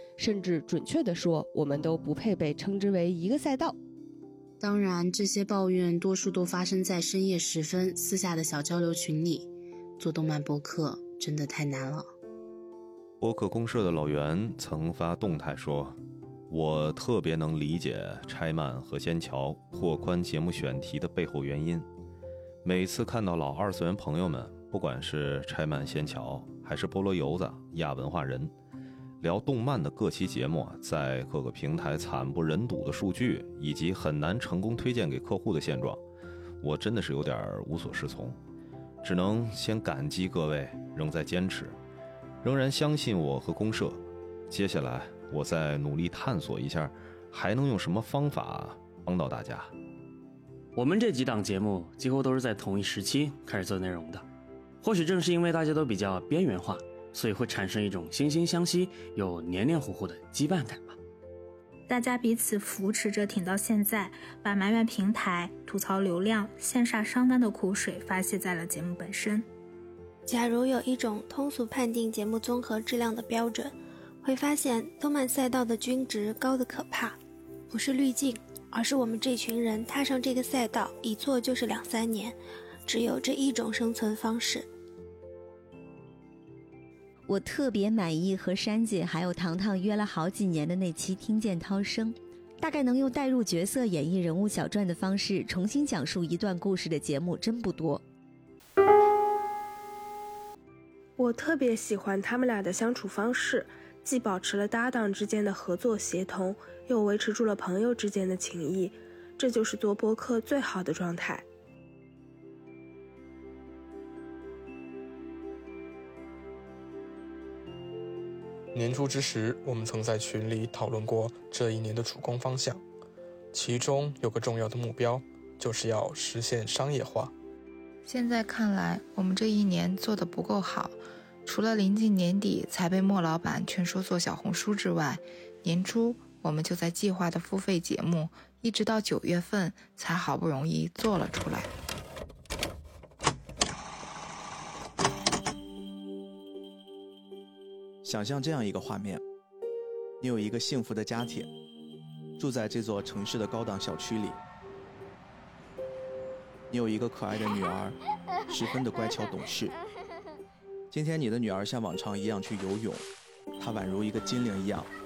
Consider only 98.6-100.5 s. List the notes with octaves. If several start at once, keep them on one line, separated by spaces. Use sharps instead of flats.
G4
G#4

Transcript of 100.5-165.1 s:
我特别喜欢他们俩的相处方式，既保持了搭档之间的合作协同，又维持住了朋友之间的情谊。这就是做播客最好的状态。年初之时，我们曾在群里讨论过这一年的主攻方向，其中有个重要的目标，就是要实现商业化。现在看来，我们这一年做的不够好，除了临近年底才被莫老板劝说做小红书之外，年初我们就在计划的付费节目。一直到九月份，才好不容易做了出来。想象这样一个画面：你有一个幸福的家庭，住在这座城市的高档小区里。你有一个可爱的女儿，十分的乖巧懂事。今天你的女儿像往常一样去游泳，她宛如一个精灵一样，